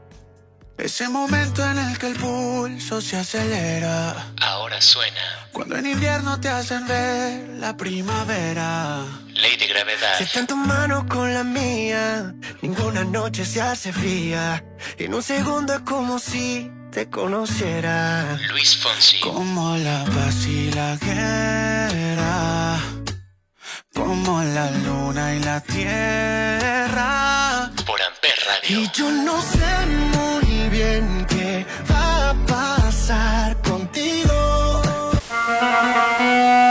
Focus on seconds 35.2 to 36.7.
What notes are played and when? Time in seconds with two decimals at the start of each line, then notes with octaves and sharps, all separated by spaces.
35.30 A#3
35.47 A#3
35.59 B3
35.70 A#3
35.82 B3
35.94 A#3
36.18 B3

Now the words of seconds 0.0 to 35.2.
Ese momento en el que el pulso se acelera. Ahora suena. Cuando en invierno te hacen ver la primavera. Ley de gravedad. Si está en tu mano con la mía, ninguna noche se hace fría. En un segundo es como si te conociera. Luis Fonsi. Como la paz y la guerra. Como la luna y la tierra. Radio. Y yo no sé muy bien qué va a pasar contigo.